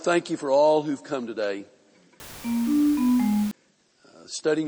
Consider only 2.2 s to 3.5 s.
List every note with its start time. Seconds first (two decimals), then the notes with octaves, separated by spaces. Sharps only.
2.44 A#3
2.67 D4
2.97 B3
3.20 G#3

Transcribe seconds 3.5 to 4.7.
Uh, studying